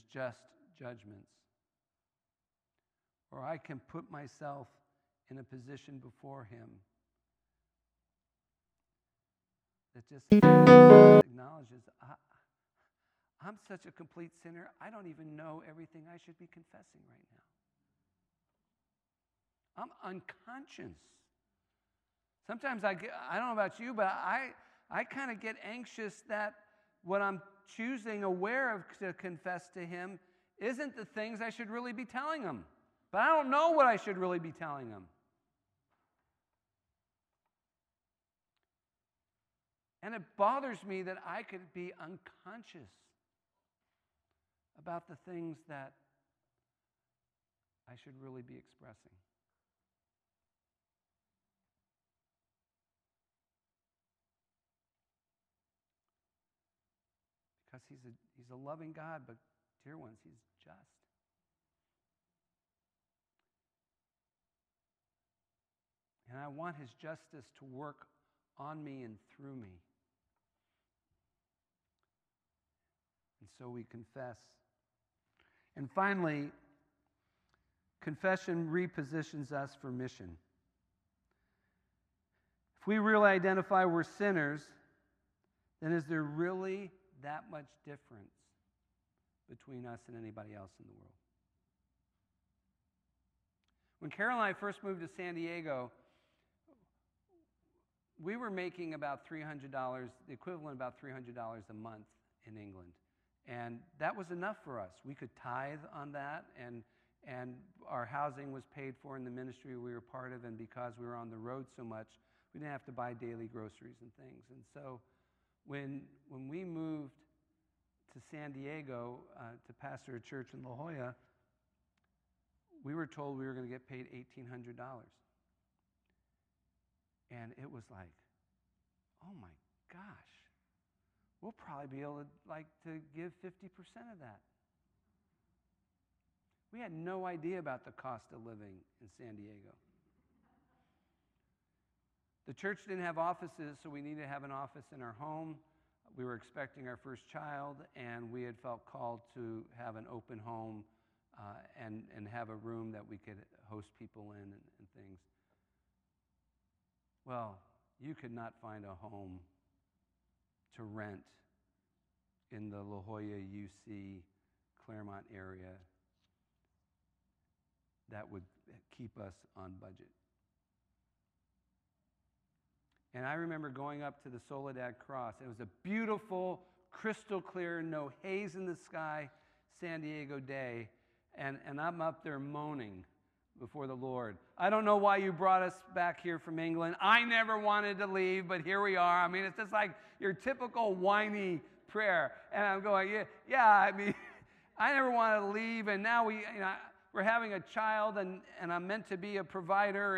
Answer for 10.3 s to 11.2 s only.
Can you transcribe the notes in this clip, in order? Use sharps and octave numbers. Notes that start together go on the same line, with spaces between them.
G#3
D#3 F#3 B3
B3
G#3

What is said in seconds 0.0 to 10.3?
just judgments. Or I can put myself in a position before him that just